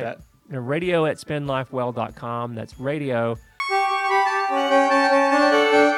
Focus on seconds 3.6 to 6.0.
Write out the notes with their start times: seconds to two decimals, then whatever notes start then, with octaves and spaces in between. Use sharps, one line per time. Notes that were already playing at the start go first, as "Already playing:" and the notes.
Already playing: C#6
3.70 G4
3.90 G4
4.03 C#6
4.10 G4 B5
4.26 A5
4.31 G4
4.50 C#4
4.56 F#5
4.70 C#4 G5
4.90 C#4 A5
5.02 G5
5.11 C#4 A5
5.31 D4 A5
5.41 G5
5.52 A4 F#5
5.72 D4 G5